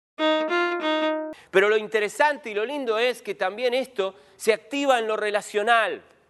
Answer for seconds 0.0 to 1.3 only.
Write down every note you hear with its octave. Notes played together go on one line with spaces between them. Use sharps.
D#4
F4
D#4